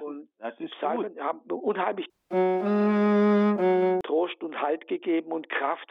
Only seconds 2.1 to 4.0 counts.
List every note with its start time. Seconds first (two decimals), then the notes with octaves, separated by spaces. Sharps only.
2.32 F#3
2.63 G#3
3.59 F#3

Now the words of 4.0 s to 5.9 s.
Trost und Halt gegeben und Kraft